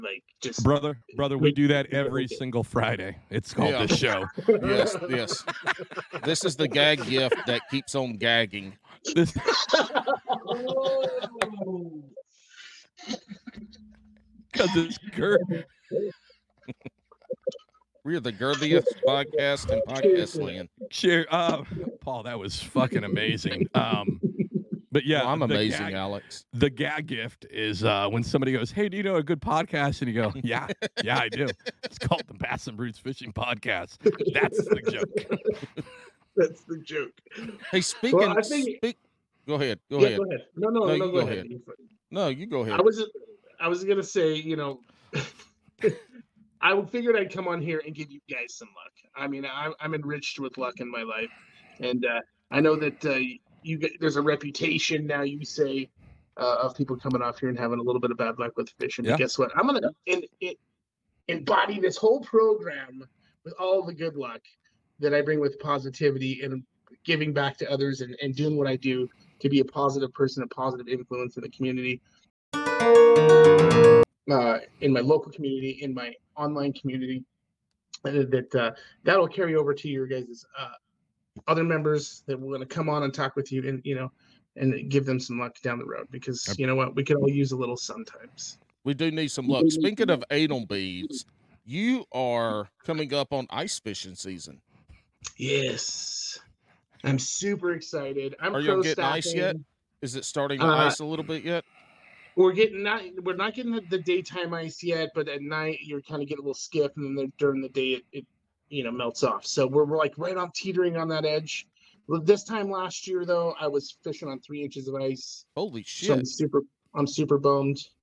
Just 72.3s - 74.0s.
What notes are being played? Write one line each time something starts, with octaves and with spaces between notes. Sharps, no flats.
D4
B4
A#3
C#5
D#3
F#4
G2
E2
A#2
C#5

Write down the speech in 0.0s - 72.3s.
Like just Brother, brother, we do that every okay. single Friday. It's called Yeah. the show. Yes, yes. This is the gag gift that keeps on gagging. This, because it's Kurt. We are the girthiest podcast in podcast land. Share, uh, Paul, that was fucking amazing. Um, but yeah, Well, I'm amazing, gag- Alex. the gag gift is uh, when somebody goes, "Hey, do you know a good podcast?" and you go, "Yeah, yeah, I do." It's called the Bass and Brews Fishing Podcast. That's the joke. that's the joke. Hey, speaking. Well, I think- speak, go ahead. Go yeah, ahead. go ahead. No, no, No, no, you go, go ahead. No, you go ahead. I was I was gonna say, you know, I figured I'd come on here and give you guys some luck. I mean, I'm I'm enriched with luck in my life, and uh, I know that uh, you get, there's a reputation now. You say uh, of people coming off here and having a little bit of bad luck with fishing. Yeah. But guess what? I'm gonna in, in, embody this whole program with all the good luck that I bring with positivity and giving back to others and, and doing what I do to be a positive person, a positive influence in the community,